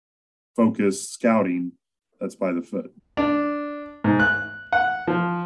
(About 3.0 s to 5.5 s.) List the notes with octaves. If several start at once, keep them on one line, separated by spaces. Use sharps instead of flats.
D4
G#2
F#6
F#5
F3